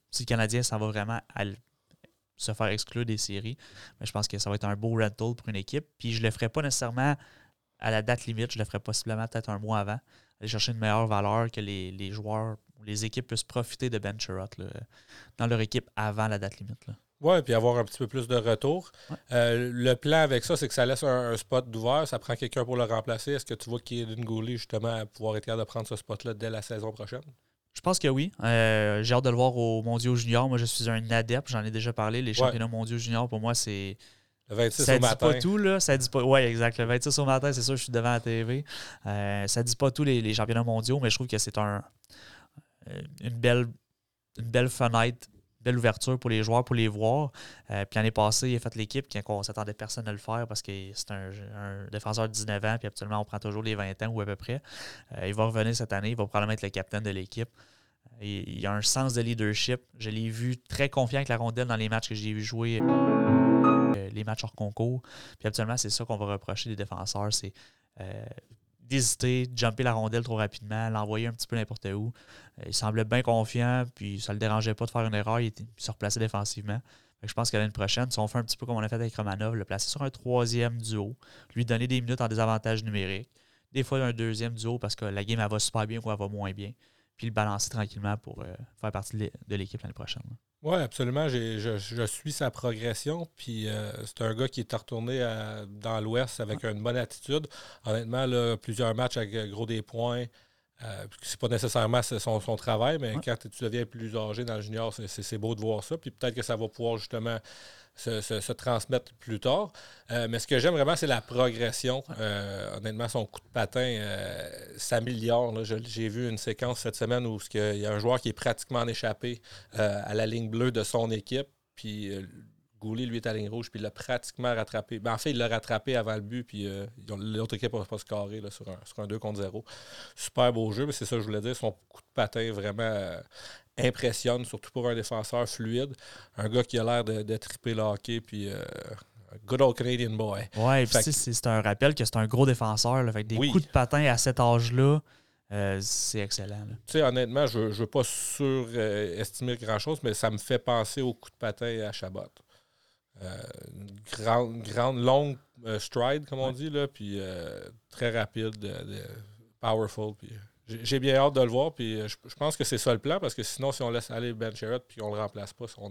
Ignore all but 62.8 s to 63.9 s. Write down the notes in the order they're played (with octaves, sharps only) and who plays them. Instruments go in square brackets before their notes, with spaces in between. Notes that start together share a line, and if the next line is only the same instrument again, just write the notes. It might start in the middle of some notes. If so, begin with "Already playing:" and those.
Already playing: [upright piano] C3 E3
C#4
A3
C3
E3
C#4 D#6